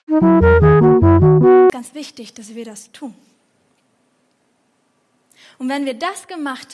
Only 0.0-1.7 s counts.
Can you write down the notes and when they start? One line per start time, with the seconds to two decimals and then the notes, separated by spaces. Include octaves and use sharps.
0.09 D#4
0.21 F#3 E4
0.41 E2 A#4
0.61 D#3 G#4
0.81 A#3 F#4
1.01 F#2 E4
1.21 D#3 F#4
1.41 B3 F#4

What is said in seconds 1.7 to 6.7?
ganz wichtig, dass wir das tun. Und wenn wir das gemacht